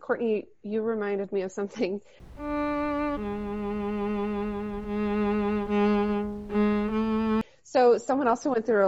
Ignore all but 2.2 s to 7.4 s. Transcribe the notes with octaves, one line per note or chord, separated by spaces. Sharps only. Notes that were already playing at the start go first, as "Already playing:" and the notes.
D4
G#3
G#3
G#3
G#3
A3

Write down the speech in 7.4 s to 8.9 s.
So someone also went through